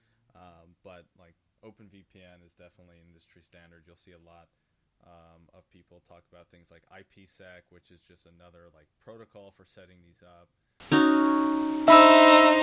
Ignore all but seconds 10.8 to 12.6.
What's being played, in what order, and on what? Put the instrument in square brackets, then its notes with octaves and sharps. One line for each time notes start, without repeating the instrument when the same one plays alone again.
[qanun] C#4 D#4 F#4
[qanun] D4 [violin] D#4 C5 [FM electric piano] E5 B5 E6